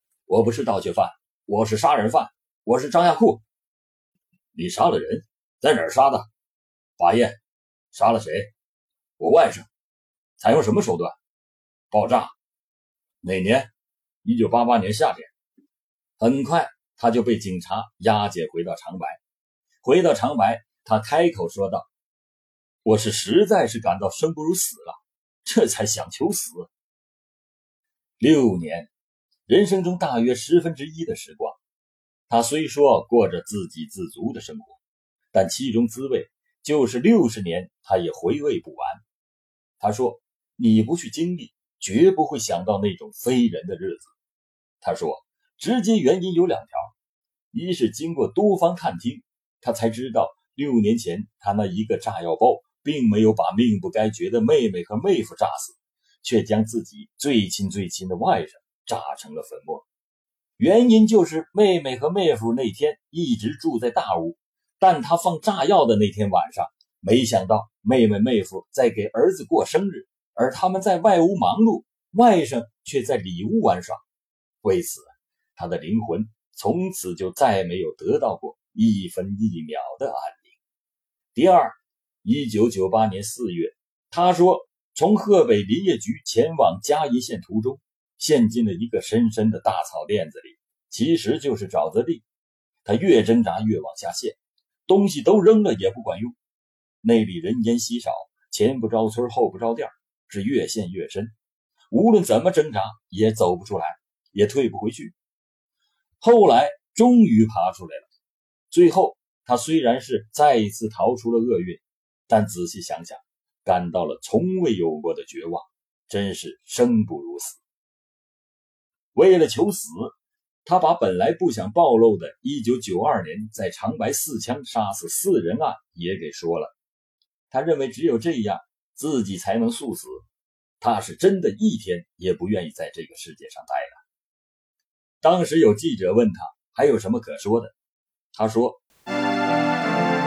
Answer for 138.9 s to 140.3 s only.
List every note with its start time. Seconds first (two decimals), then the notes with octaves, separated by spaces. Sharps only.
139.06 B2 G3 D4 F5 A5
139.43 E3 B3 D4
139.80 D3 F3 A3 C4 F5 A5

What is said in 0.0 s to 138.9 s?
：“我不是盗窃犯，我是杀人犯，我是张亚库。”你杀了人，在哪儿杀的？法院，杀了谁？我外甥。采用什么手段？爆炸。哪年？一九八八年夏天。很快，他就被警察押解回到长白。回到长白，他开口说道：“我是实在是感到生不如死了，这才想求死。”六年，人生中大约十分之一的时光，他虽说过着自给自足的生活，但其中滋味就是六十年他也回味不完。他说：“你不去经历。”绝不会想到那种非人的日子。他说，直接原因有两条：一是经过多方探听，他才知道六年前他那一个炸药包并没有把命不该绝的妹妹和妹夫炸死，却将自己最亲最亲的外甥炸成了粉末。原因就是妹妹和妹夫那天一直住在大屋，但他放炸药的那天晚上，没想到妹妹妹夫在给儿子过生日。而他们在外屋忙碌，外甥却在里屋玩耍。为此，他的灵魂从此就再没有得到过一分一秒的安宁。第二，一九九八年四月，他说从河北林业局前往嘉义县途中，陷进了一个深深的大草甸子里，其实就是沼泽地。他越挣扎越往下陷，东西都扔了也不管用。那里人烟稀少，前不着村后不着店是越陷越深，无论怎么挣扎也走不出来，也退不回去。后来终于爬出来了。最后，他虽然是再一次逃出了厄运，但仔细想想，感到了从未有过的绝望，真是生不如死。为了求死，他把本来不想暴露的1992年在长白四枪杀死四人案也给说了。他认为只有这样。自己才能速死，他是真的一天也不愿意在这个世界上待了。当时有记者问他还有什么可说的，他说